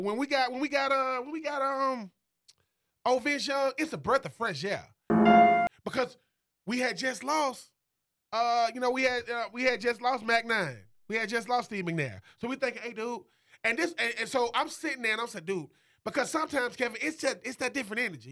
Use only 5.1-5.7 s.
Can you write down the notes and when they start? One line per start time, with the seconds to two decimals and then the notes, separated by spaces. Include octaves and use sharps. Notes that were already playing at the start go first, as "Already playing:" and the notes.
Already playing: A1 A2 F3 G#3
5.25 F5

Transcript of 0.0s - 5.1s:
When we got when we got uh when we got um, oh Vince Young, it's a breath of fresh air